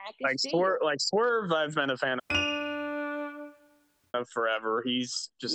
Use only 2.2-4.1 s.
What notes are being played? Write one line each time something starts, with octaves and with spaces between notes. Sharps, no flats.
D4 D#7 F7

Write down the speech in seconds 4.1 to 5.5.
of forever. He's just,